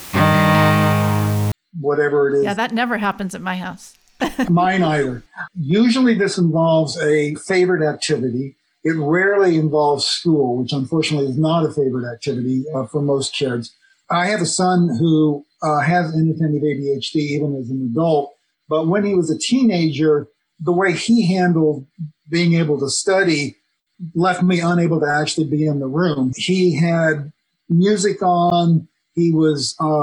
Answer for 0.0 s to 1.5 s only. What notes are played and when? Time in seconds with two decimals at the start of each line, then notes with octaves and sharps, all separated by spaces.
0.14 G2 D#3
0.34 G2
0.55 G#2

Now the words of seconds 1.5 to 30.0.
whatever it is. Yeah, that never happens at my house. Mine either. Usually, this involves a favorite activity. It rarely involves school, which unfortunately is not a favorite activity uh, for most kids. I have a son who uh, has inattentive ADHD even as an adult. But when he was a teenager, the way he handled being able to study left me unable to actually be in the room. He had music on. He was uh,